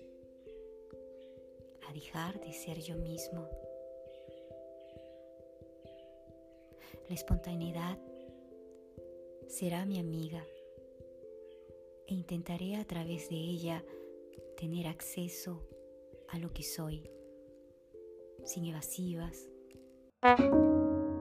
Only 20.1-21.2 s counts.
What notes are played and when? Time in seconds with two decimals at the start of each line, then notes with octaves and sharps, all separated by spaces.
20.24 B3
20.39 C#4
20.52 D#4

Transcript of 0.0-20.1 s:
a dejar de ser yo mismo. La espontaneidad será mi amiga e intentaré a través de ella tener acceso a lo que soy, sin evasivas